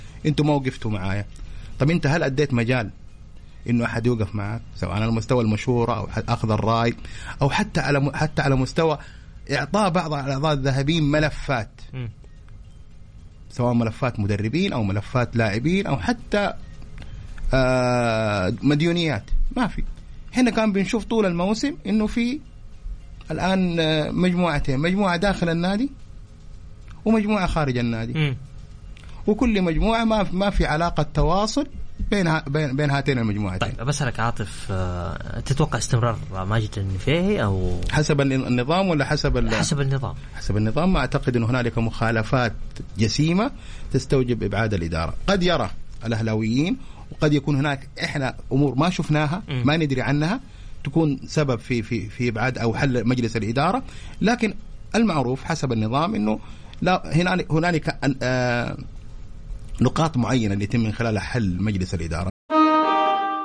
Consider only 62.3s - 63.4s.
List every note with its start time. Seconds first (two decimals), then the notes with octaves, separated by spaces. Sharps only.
62.51 D#4
62.84 G4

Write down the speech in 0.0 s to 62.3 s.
أنتم ما وقفتوا معايا. طب أنت هل أديت مجال إنه أحد يوقف معك سواء على مستوى المشوره أو أخذ الرأي أو حتى على حتى على مستوى إعطاء بعض الأعضاء الذهبيين ملفات. م. سواء ملفات مدربين أو ملفات لاعبين أو حتى آه مديونيات. ما في. إحنا كان بنشوف طول الموسم إنه في الآن آه، مجموعتين مجموعة داخل النادي ومجموعة خارج النادي. م. وكل مجموعة ما ما في علاقة تواصل بين بين بين هاتين المجموعتين. طيب بسألك عاطف آه، تتوقع استمرار ماجد النفيهي أو حسب النظام ولا حسب حسب النظام؟ حسب النظام. ما أعتقد انه هنالك مخالفات جسيمة تستوجب إبعاد الإدارة. قد يرى الأهلاويين وقد يكون هناك إحنا أمور ما شفناها ما ندري عنها تكون سبب في في في إبعاد أو حل مجلس الإدارة. لكن المعروف حسب النظام إنه لا هنالك آه نقاط معينة اللي يتم من خلالها حل مجلس الإدارة.